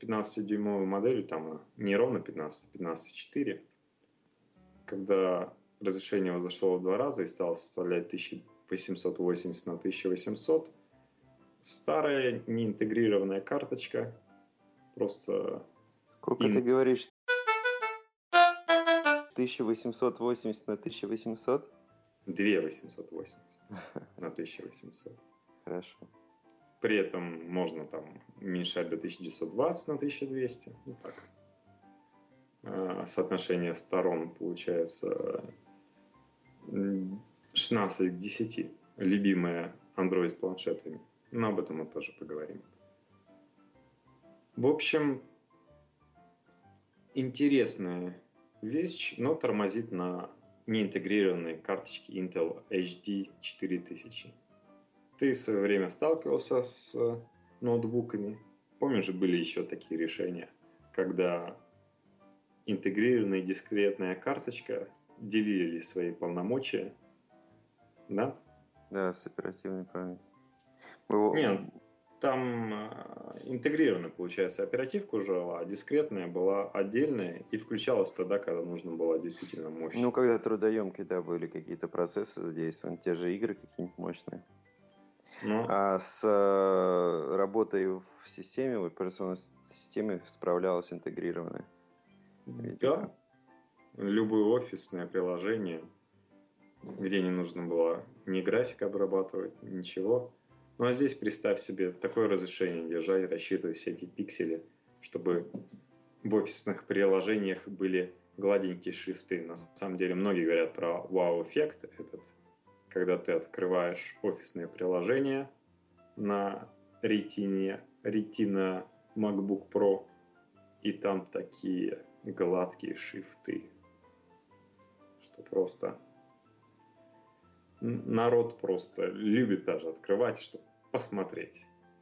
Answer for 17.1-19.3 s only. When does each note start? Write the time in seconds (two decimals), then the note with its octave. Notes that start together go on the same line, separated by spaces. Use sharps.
17.29 B4
17.47 A4
17.65 B4
17.82 A4
18.34 F4
18.69 E4
18.87 E4
19.05 D4